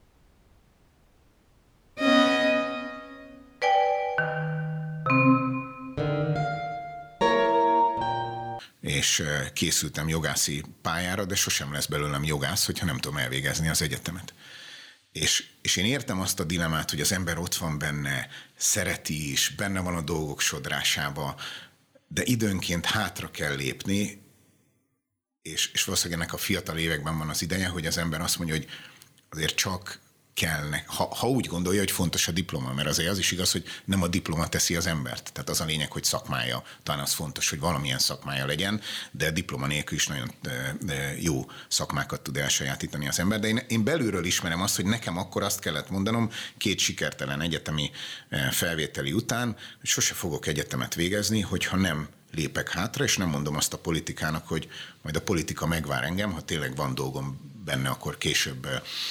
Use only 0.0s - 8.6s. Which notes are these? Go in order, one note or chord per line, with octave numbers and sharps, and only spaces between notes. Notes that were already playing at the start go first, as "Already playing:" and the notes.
B3 C#4 D#5
B4 D5 G5 G#5
D#3
C3 C4
D3 D#3
F5
A#3 E4 A#4 C#5 A#5
A#2 G5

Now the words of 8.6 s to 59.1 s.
és készültem jogászi pályára, de sosem lesz belőlem jogász, hogyha nem tudom elvégezni az egyetemet. És, és én értem azt a dilemát, hogy az ember ott van benne, szereti is, benne van a dolgok sodrásába, de időnként hátra kell lépni, és, és valószínűleg ennek a fiatal években van az ideje, hogy az ember azt mondja, hogy azért csak kellene, ha, ha úgy gondolja, hogy fontos a diploma, mert azért az is igaz, hogy nem a diploma teszi az embert. Tehát az a lényeg, hogy szakmája, talán az fontos, hogy valamilyen szakmája legyen, de diploma nélkül is nagyon jó szakmákat tud elsajátítani az ember. De én, én belülről ismerem azt, hogy nekem akkor azt kellett mondanom két sikertelen egyetemi felvételi után, hogy sose fogok egyetemet végezni, hogyha nem lépek hátra, és nem mondom azt a politikának, hogy majd a politika megvár engem, ha tényleg van dolgom benne, akkor később